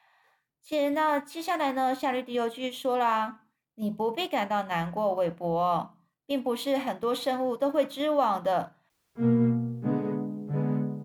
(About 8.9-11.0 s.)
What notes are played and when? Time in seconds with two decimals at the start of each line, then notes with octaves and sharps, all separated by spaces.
9.17 B2 A#3
9.82 D3 G#3 B3
10.48 D3 G#3 B3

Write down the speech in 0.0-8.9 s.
接那接下来呢，夏绿蒂又继续说啦。你不必感到难过，韦伯，并不是很多生物都会织网的，